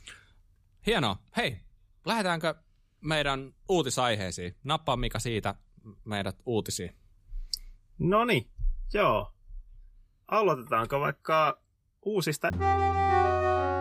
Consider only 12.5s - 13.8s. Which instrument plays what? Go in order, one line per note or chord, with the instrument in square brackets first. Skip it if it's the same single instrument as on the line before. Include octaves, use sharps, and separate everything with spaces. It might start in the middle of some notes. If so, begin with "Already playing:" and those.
Already playing: [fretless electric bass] F2
[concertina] G4
G4
G4
F#4
D#5
F#4
C#4